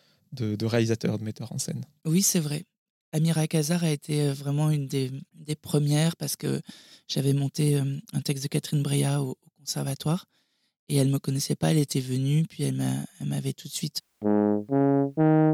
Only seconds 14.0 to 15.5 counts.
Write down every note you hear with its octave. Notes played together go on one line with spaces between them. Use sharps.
G#2
C#3
D#3